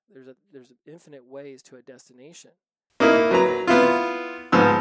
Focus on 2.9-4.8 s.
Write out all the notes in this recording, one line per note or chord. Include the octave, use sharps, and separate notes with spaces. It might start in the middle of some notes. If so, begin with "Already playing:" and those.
A#3 D#4 E4
F#3 B4 A#5
B3 E4 F4
G#2 F3 B3 E6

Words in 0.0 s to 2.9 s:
There's a there's infinite ways to a destination.